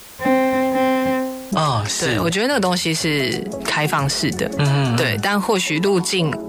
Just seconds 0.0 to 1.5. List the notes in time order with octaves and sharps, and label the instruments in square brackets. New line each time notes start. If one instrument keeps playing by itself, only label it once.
[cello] C4
C4